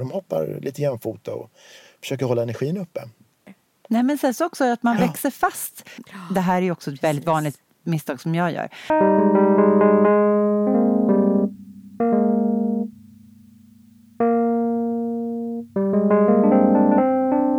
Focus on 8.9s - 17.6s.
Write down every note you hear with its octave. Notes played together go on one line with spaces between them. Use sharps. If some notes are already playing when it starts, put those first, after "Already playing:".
Already playing: D#4
G3
G#3
G3
G#3
G#3
G#3
C4
A#3
G3
A#3
G#3
A#3
G3
G#3
G#3
A#3
D4
C4
D4
D4
C4
D4